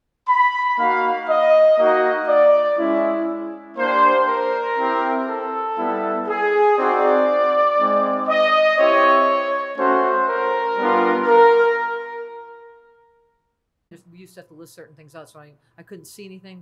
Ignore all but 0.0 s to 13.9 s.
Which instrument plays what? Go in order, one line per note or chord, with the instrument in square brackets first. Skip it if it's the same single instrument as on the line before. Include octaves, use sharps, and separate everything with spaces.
[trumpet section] B5
A#3 D#4 F#4 F5
D#5
A#3 D#4 F#4 D#5
D5
G#3 C#4 E4
A#3 D4 G4 C5
A#4
C4 E4 G4
A4
G3 B3 E4
G#4
C4 D#4 F#4 D5
G#3 C4 D#4
D#5
C4 E4 G4 C#5
A3 C#4 F#4 C5
A#4
G3 B3 D4 F4
A#4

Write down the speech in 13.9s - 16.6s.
just, we used to have to list certain things out, so I, I couldn't see anything.